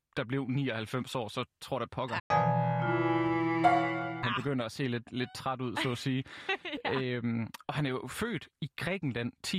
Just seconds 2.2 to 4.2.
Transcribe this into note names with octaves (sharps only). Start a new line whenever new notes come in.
G#1 B2 E3 F3 D5 G#5 A5
E3 F4
C#5 F5 F#5 B6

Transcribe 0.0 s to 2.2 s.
der blev 99 år, så tror jeg pokker, ja.